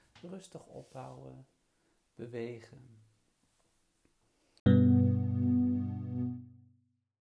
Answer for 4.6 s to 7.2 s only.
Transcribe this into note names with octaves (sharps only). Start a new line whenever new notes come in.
G2 B2 B3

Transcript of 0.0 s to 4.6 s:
rustig opbouwen, bewegen,